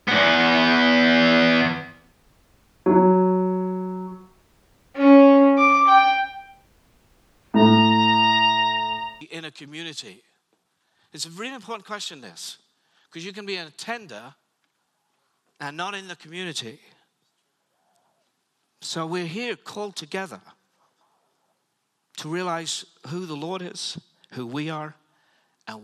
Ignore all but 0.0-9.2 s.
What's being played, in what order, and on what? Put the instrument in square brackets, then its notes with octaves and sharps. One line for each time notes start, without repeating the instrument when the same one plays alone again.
[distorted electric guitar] E2 B3
[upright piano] F#3
[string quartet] C#4
D6
G5
[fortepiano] A2 [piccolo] A#5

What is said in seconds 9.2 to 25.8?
in a community. It's a really important question, this. Because you can be an attender and not in the community. So we're here called together to realize who the Lord is, who we are, and